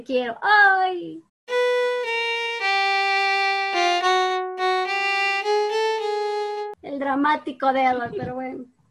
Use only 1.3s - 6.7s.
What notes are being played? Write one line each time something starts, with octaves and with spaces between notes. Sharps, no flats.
B4
A#4
G4
F4
F#4
F#4
G4
G#4
A4
G#4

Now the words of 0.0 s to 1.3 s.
quiero. ¡Ay!